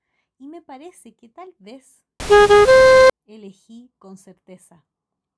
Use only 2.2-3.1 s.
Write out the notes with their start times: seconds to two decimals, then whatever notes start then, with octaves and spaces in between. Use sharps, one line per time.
2.30 G#4
2.49 G#4
2.66 C5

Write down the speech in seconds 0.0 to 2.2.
y me parece que tal vez